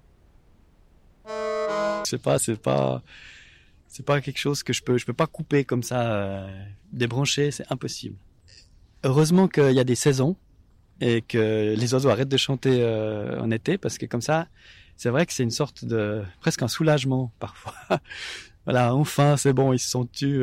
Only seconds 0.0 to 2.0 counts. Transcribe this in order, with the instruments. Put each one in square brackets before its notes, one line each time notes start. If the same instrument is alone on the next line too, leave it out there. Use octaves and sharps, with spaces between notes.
[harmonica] A3 [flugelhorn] D#5
[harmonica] E3 G#3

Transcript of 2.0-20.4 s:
Je sais pas, c'est pas c'est pas quelque chose que je peux je peux pas couper comme ça, euh, débrancher, c'est impossible. Heureusement qu'il y a des saisons et que les oiseaux arrêtent de chanter euh, en été parce que comme ça c'est vrai que c'est une sorte de presque un soulagement parfois. voilà, enfin, c'est bon, ils se sont tus.